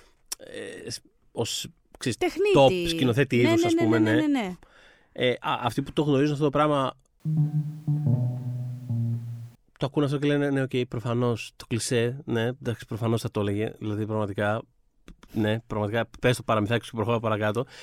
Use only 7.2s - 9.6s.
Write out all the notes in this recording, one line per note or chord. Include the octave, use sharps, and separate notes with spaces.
D#3
D3
D3
A#2
B2
A#2